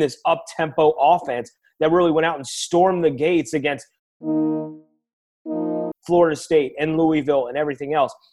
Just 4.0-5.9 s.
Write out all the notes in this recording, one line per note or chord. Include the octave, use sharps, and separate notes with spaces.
D#3 A#3 D#4
F3 A#3 D#4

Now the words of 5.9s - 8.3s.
Florida State and Louisville and everything else.